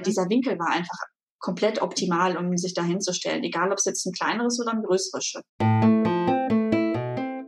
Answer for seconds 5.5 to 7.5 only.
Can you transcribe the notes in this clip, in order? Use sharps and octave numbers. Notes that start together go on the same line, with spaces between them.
A2
A3
F3
C4
A3
E4
B2
C4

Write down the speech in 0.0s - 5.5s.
dieser Winkel war einfach komplett optimal, um sich da hinzustellen, egal ob es jetzt ein kleineres oder ein größeres Schiff